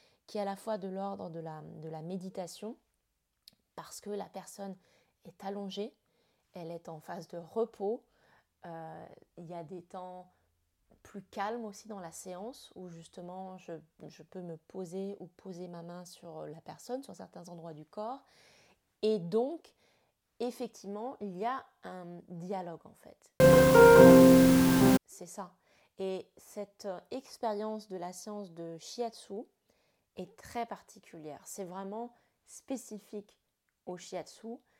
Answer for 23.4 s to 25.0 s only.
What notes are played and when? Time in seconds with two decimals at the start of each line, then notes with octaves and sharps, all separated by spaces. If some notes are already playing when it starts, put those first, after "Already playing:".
Already playing: D2 C3 F3 C5
23.53 C5
23.75 A#4
23.95 C2 C3 F3 C5
24.81 C3 G3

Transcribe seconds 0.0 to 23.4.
qui est à la fois de l'ordre de la, méditation, parce que la personne est allongée, elle est en phase de repos, euh, il y a des temps plus calmes aussi dans la séance où justement je, je, peux me poser ou poser ma main sur la personne, sur certains endroits du corps. Et donc, effectivement, il y a un dialogue en fait.